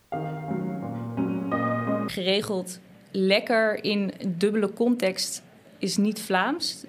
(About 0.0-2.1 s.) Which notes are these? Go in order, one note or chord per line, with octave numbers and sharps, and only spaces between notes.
D#3 F5
F#3 C#4
A#2
F#3 C#4
A#2 D#5
G#3 C#4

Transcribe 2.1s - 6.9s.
geregeld. Lekker in dubbele context is niet Vlaams.